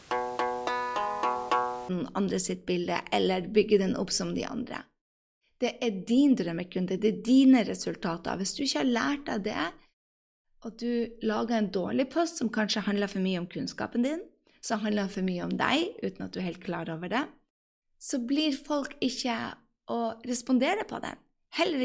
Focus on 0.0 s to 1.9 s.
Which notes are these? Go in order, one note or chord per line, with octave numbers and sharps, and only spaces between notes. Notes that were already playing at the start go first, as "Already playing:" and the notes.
B2
B2
B3
G#3
B2
B2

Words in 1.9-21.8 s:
noen andre sitt bilde eller bygge den opp som de andre. Det er din drømmekunde, det er dine resultater. Hvis du ikke har lært deg det, og du lager en dårlig post som kanskje handler for mye om kunnskapen din, som handler for mye om deg uten at du er helt klar over det, så blir folk ikke å respondere på den. Heller